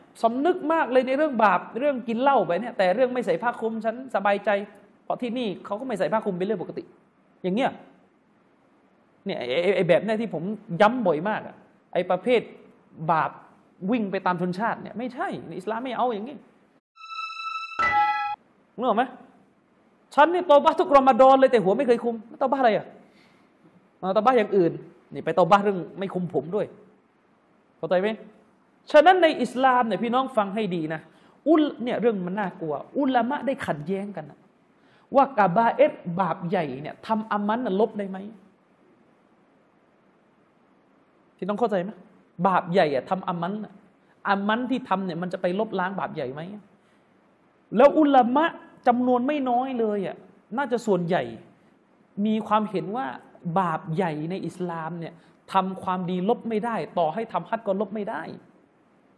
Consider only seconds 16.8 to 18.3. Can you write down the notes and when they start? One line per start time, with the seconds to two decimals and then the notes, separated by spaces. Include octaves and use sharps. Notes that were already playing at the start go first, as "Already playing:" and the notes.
16.94 E6
17.79 G#5 E6 B6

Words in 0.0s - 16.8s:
สำนึกมากเลยในเรื่องบาปเรื่องกินเหล้าไปเนี่ยแต่เรื่องไม่ใส่ผ้าคลุมฉันสบายใจเพราะที่นี่เขาก็ไม่ใส่ผ้าคลุมเป็นเรื่องปกติอย่างเงี้ยเนี่ยไอ้แบบเนี้ที่ผมย้ำบ่อยมากอะไอ้ประเภทบาปวิ่งไปตามชนชาติเนี่ยไม่ใช่ในอิสลามไม่เอาอย่างนี้